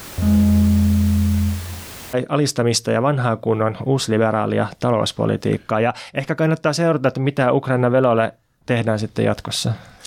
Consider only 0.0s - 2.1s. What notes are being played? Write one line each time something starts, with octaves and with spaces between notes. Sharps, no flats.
F2 G#3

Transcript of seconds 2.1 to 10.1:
alistamista ja vanhaa kunnon uusliberaalia talouspolitiikkaa. Ja ehkä kannattaa seurata, että mitä Ukraina velolle tehdään sitten jatkossa.